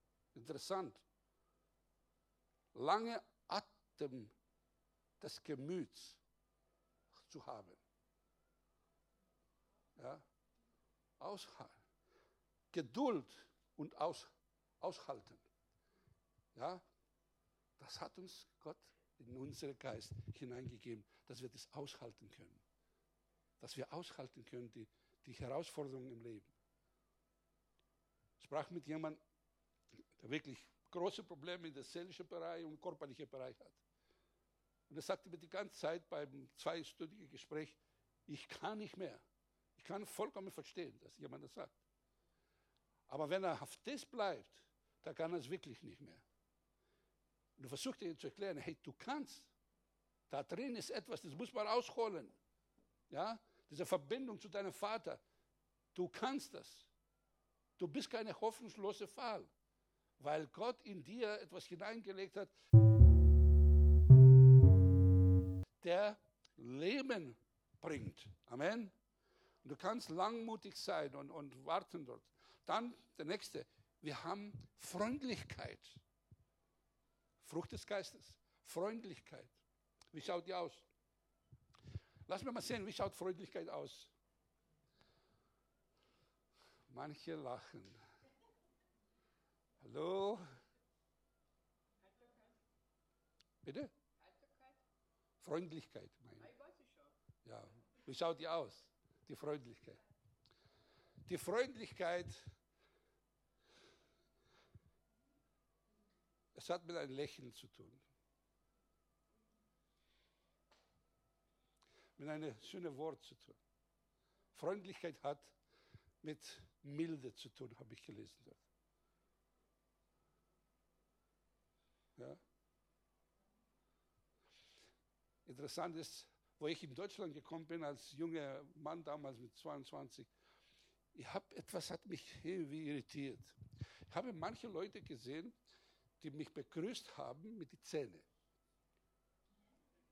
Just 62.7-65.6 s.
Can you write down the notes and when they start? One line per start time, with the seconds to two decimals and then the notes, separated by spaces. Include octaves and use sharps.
62.73 A2
62.99 D2
64.10 C3
64.62 F#2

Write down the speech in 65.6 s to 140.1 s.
der Leben bringt. Amen. Und du kannst langmutig sein und, und warten dort. Dann der nächste. Wir haben Freundlichkeit. Frucht des Geistes. Freundlichkeit. Wie schaut die aus? Lass mir mal sehen, wie schaut Freundlichkeit aus? Manche lachen. Hallo? Bitte? Freundlichkeit, meine wie schaut die aus? Die Freundlichkeit. Die Freundlichkeit Es hat mit einem Lächeln zu tun. Mit einem schönen Wort zu tun. Freundlichkeit hat mit Milde zu tun, habe ich gelesen. Ja. Interessant ist, wo ich in Deutschland gekommen bin, als junger Mann damals mit 22, ich habe etwas hat mich irgendwie irritiert. Ich habe manche Leute gesehen, die mich begrüßt haben mit den Zähnen.